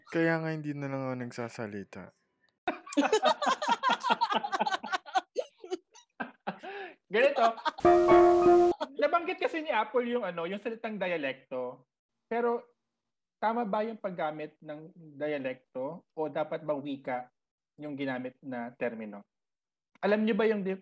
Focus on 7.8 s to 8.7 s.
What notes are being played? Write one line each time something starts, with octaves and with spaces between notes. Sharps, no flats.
F4 D#5 F5 D6
F4 D#5 E5 A5 C#6
F4 D#6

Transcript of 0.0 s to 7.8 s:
Kaya nga hindi na lang ako nagsasalita. Ganito,